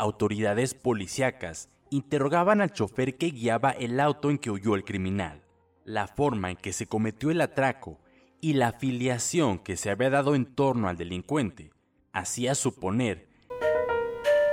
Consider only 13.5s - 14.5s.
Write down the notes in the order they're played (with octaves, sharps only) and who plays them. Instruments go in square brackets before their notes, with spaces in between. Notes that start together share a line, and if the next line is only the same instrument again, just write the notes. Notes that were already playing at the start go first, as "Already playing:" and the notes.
Already playing: [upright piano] B4
[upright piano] A#4 [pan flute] D#5
[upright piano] B4
A#4
[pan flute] D5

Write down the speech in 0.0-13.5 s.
autoridades policíacas interrogaban al chofer que guiaba el auto en que huyó el criminal, la forma en que se cometió el atraco y la afiliación que se había dado en torno al delincuente hacía suponer